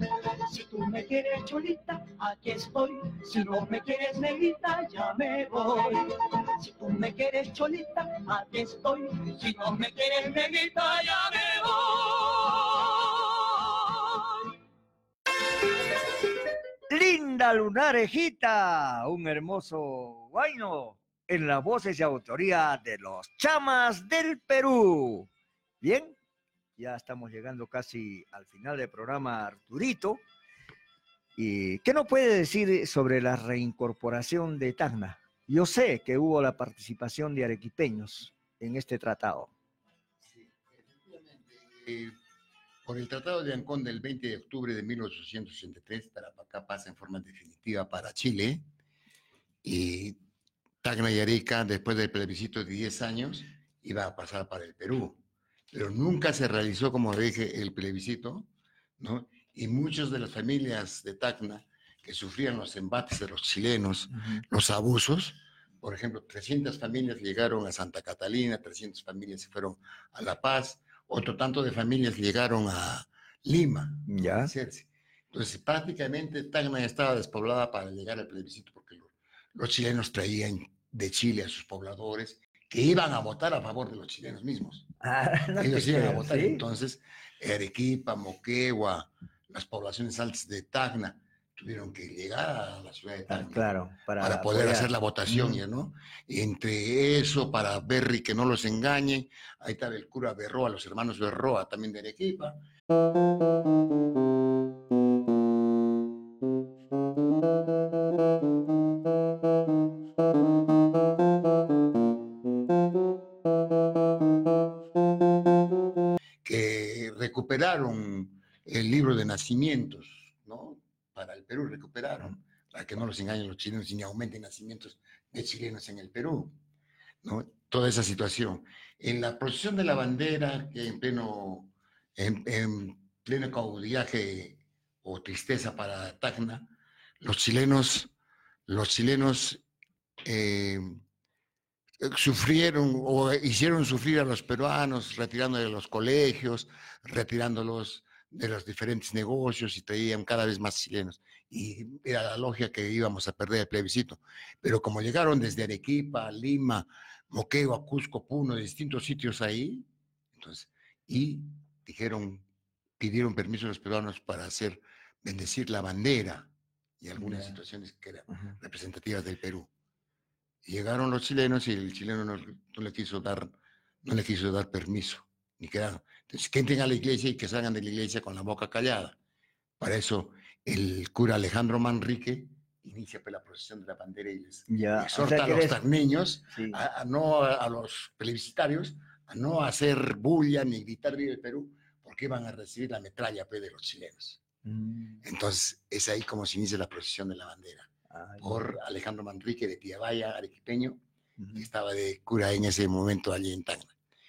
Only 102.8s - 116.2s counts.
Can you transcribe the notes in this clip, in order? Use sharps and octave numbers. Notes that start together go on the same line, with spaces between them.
E3
F3
E3
D#3
D3
C3
B2
A#2
C3
C#3
D3
D#3
E3
E3
E3
F3
E3
D3
D#3
E3
E3
D#3
E3
D3
D#3
D#3
E3
F3
E3
D3
A#2
B2
F3
F#3
E3
E3
E3
D#3
E3
F3
F3
F3
F#3
F3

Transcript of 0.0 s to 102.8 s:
Si tú me quieres cholita, aquí estoy. Si no me quieres negrita, ya me voy. Si tú me quieres cholita, aquí estoy. Si no me quieres negrita, ya me voy. Linda Lunarejita, un hermoso guayno en las voces y autoría de los chamas del Perú. Bien, ya estamos llegando casi al final del programa Arturito. ¿Y qué nos puede decir sobre la reincorporación de Tacna? Yo sé que hubo la participación de arequipeños en este tratado. Eh, por el Tratado de Ancón del 20 de octubre de 1863, Tarapacá pasa en forma definitiva para Chile y Tacna y Arica, después del plebiscito de 10 años, iba a pasar para el Perú. Pero nunca se realizó, como dije, el plebiscito, ¿no? Y muchas de las familias de Tacna que sufrían los embates de los chilenos, los abusos, por ejemplo, 300 familias llegaron a Santa Catalina, 300 familias se fueron a La Paz, otro tanto de familias llegaron a Lima. Ya. Entonces, prácticamente Tacna ya estaba despoblada para llegar al plebiscito porque lo- los chilenos traían de Chile a sus pobladores que iban a votar a favor de los chilenos mismos. Ah, no Ellos iban a votar. ¿sí? Entonces, Arequipa, Moquegua, las poblaciones altas de Tacna tuvieron que llegar a la ciudad de Tacna Ah, Claro, para, para, poder apoyar. hacer la votación, Mm. ya, ¿no? Entre eso, para Berry que no los engañe, ahí estaba el cura Berroa, los hermanos Berroa, también de Arequipa,